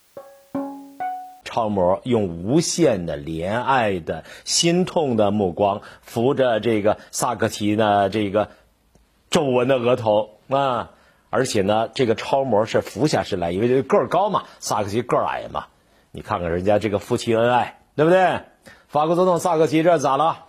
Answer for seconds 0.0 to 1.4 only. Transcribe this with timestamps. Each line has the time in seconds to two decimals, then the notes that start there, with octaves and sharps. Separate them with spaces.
0.17 C#5
0.55 C#4
1.00 F#5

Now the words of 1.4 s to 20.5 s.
超模用无限的怜爱的心痛的目光扶着这个萨克齐呢，这个皱纹的额头啊！而且呢，这个超模是俯下身来，因为这个个高嘛，萨克齐个矮嘛。你看看人家这个夫妻恩爱，对不对？法国总统萨克齐这咋了？